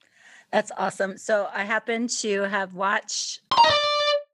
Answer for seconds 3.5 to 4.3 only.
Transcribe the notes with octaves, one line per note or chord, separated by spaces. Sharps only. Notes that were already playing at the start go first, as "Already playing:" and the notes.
C6
A#5
D#5
D5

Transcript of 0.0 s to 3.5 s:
That's awesome. So I happen to have watched.